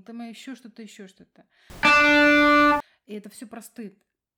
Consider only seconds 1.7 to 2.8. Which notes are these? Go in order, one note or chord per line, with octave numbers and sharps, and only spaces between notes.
D4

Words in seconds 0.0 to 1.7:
Там еще что-то, еще что-то.